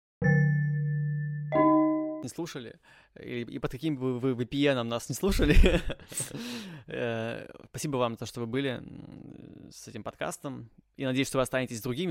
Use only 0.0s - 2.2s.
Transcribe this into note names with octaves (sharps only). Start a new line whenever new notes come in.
D3 A6
D#4 D#5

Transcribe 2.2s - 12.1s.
не слушали, и, и под каким бы вы VPN нас не слушали, спасибо вам за то, что вы были с этим подкастом. И надеюсь, что вы останетесь с другими.